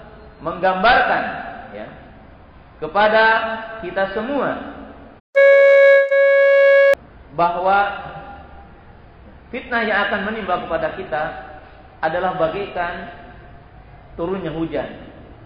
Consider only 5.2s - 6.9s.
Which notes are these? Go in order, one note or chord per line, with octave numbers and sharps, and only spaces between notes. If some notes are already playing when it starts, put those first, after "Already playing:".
C#5
C#5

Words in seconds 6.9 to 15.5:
bahwa fitnah yang akan menimpa kepada kita adalah bagaikan turunnya hujan.